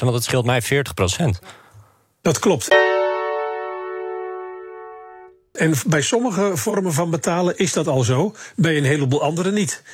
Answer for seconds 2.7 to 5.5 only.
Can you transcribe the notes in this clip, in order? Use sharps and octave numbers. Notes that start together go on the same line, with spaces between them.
F#4 A4 D5 A#5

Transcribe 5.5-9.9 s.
En bij sommige vormen van betalen is dat al zo. Bij een heleboel andere niet.